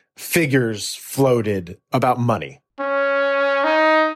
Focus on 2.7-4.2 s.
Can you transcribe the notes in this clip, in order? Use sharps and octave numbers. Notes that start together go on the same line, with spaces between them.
C#4
D#4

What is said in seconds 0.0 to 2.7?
figures floated about money